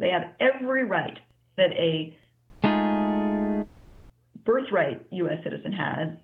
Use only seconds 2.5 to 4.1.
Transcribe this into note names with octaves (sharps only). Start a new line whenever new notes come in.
G#3 A3 D#4 F4 G#4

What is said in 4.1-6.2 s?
birthright U.S. citizen has,